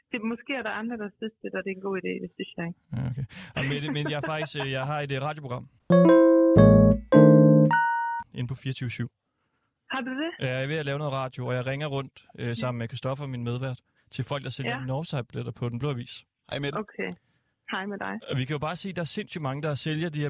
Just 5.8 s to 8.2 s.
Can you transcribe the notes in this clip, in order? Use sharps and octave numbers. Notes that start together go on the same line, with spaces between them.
F3 C#5
E4 C5
A1 G#3 A#3 C#5
D#3 A3 D4 C5
A#5 F#6